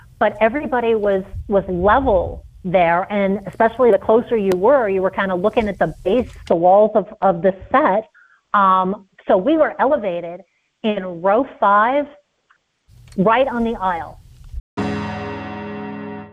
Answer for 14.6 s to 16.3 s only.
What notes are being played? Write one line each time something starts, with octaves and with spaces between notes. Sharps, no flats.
E2 G#2 C#3